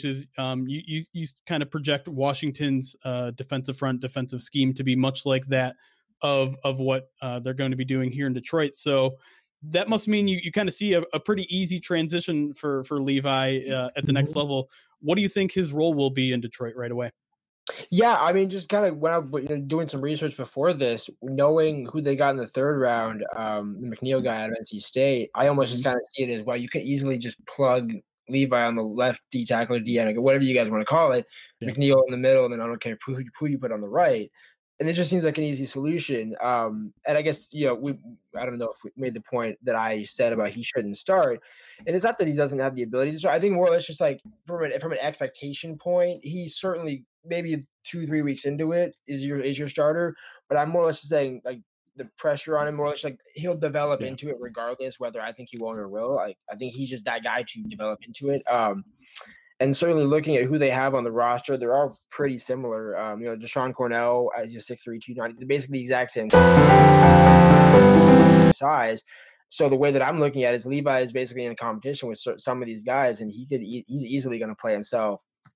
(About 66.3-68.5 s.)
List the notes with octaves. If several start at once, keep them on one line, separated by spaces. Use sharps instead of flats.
F2 B4
D3
G4
D3
F2
F2
D3
G2 B3
E3
C4
E3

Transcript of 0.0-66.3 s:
is um, you, you, you kind of project Washington's uh, defensive front, defensive scheme to be much like that of of what uh, they're going to be doing here in Detroit. So that must mean you, you kind of see a, a pretty easy transition for for Levi uh, at the next mm-hmm. level. What do you think his role will be in Detroit right away? Yeah, I mean, just kind of when I was doing some research before this, knowing who they got in the third round, um, the McNeill guy out of NC State, I almost mm-hmm. just kind of see it as well. You can easily just plug Levi on the left, D tackle D whatever you guys want to call it, yeah. McNeill in the middle, and then I don't care who, who you put on the right and it just seems like an easy solution. Um, and I guess you know we I don't know if we made the point that I said about he shouldn't start, and it's not that he doesn't have the ability to start. I think more or less just like from an from an expectation point, he certainly maybe two three weeks into it is your is your starter. But I'm more or less just saying like the pressure on him more or less like he'll develop yeah. into it regardless whether I think he won't or will. Like I think he's just that guy to develop into it. Um, and certainly looking at who they have on the roster, they're all pretty similar. Um, you know, Jashon Cornell as your six three two ninety, basically the exact same